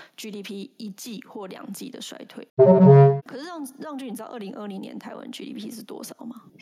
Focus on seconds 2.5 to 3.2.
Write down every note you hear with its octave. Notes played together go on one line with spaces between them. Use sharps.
C3
F#3
C3
F#3
C#3